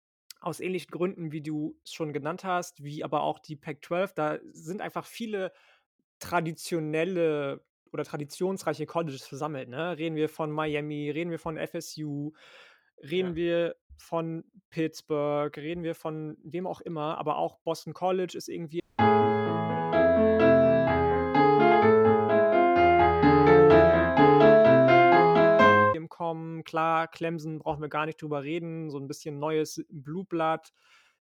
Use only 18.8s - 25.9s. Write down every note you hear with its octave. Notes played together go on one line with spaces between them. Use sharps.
A2 G#4
A2
E3
B3
F2 E4
A3
C3 E4
E3
E2 G#4
C4
D3 G#4
A3 F4
G#4
A2 A4
A2 G#4
G#3 E4
C4 F4
E2 F4
E2 G#4
D3 G#4
F3 A4
E2 E4
C4 E4
D3 G#4
A3 E4
C3 E4
C4 F4
E3 G#4
G#3 E4
G#2 C5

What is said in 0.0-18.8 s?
aus ähnlichen Gründen, wie du es schon genannt hast, wie aber auch die Pac-12. Da sind einfach viele traditionelle oder traditionsreiche Colleges versammelt, ne? Reden wir von Miami, reden wir von FSU, reden Ja. wir von Pittsburgh, reden wir von wem auch immer, aber auch Boston College ist irgendwie